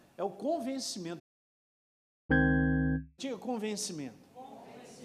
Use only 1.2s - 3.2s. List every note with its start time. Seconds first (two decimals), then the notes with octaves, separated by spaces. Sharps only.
2.30 C#2 D#3 C4 G6 G#6